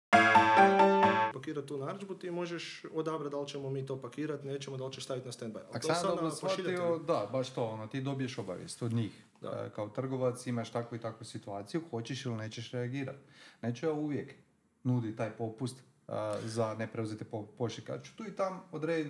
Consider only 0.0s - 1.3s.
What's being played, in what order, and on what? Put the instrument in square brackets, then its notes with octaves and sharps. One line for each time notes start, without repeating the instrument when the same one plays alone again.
[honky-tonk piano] A2 F5
A2 A5
G3 G5
G3 A5
A2 A5